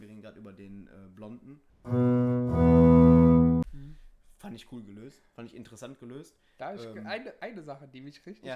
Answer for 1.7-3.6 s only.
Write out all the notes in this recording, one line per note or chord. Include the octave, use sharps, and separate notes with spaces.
B2
E2 B3